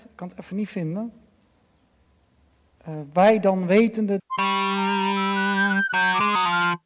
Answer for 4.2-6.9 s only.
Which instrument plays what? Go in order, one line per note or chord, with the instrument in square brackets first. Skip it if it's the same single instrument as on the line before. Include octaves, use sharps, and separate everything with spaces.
[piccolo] C6
[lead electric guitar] G3 [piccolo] C#6
[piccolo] A#5
E6
F#6
G6
F#6
G6
F#6
[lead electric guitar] F#3 [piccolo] G6
[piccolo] D6
[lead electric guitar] G#3
[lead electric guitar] F#3 [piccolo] D#6
[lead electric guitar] F3
[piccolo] F6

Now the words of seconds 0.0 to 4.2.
ik kan het even niet vinden. Uh, wij dan wetende